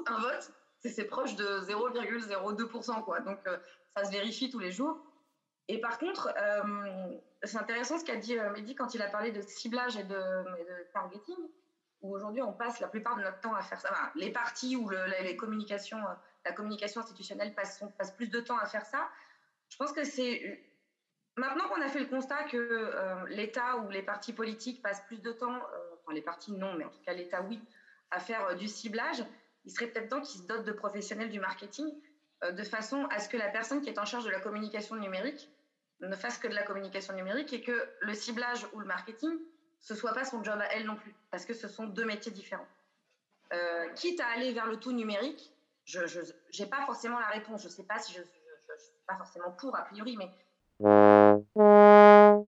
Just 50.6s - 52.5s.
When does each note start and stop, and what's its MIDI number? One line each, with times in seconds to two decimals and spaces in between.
50.83 51.34 44
51.59 52.38 56